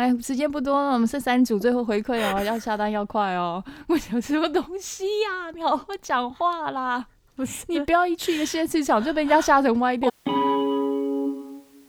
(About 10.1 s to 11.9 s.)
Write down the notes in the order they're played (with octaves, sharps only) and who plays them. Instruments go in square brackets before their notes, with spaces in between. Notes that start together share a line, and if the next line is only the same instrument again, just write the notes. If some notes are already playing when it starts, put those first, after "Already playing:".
[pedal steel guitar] C#4 G#4 B5